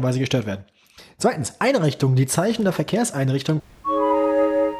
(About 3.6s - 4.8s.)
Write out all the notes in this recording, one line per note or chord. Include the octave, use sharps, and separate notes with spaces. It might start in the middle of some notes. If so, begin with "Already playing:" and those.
D#4 G#4 C#5 C#6
B5
A#5
A#5